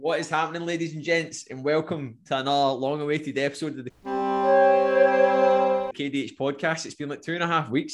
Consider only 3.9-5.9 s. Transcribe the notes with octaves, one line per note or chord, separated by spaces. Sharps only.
G3 C4
C#5